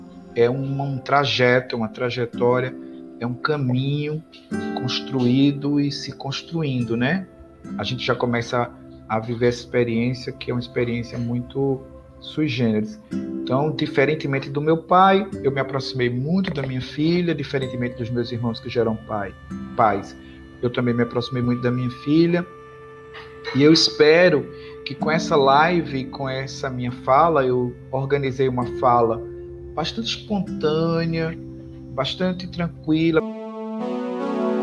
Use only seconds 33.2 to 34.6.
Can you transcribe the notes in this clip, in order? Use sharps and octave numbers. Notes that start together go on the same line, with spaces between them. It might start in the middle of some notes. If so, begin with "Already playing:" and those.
Already playing: A3
F#3 B3
A3 C#4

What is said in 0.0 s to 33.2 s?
é um, um trajeto, uma trajetória, é um caminho construído e se construindo, né? A gente já começa a viver essa experiência, que é uma experiência muito sui generis. Então, diferentemente do meu pai, eu me aproximei muito da minha filha, diferentemente dos meus irmãos que geram pai, pais. Eu também me aproximei muito da minha filha. E eu espero que com essa live, com essa minha fala, eu organizei uma fala bastante espontânea, bastante tranquila